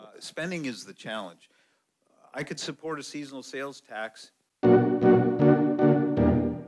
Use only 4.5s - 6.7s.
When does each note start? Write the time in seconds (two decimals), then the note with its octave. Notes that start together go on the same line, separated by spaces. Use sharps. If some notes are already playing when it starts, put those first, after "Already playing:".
4.63 B2 F#3 A#3 D4 F#4
5.02 B2 F#3 A#3 D4 F#4
5.39 D3 A#3 D4 F#4
5.79 D3 A#3 D4 F#4
6.17 E2 B2 G3 A#3 D4